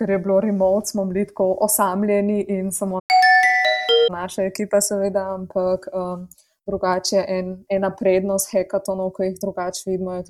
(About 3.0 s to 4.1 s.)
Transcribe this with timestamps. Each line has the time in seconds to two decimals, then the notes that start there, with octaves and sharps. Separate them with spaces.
3.10 F#5
3.22 A6
3.43 B6
3.65 D#5
3.89 A#4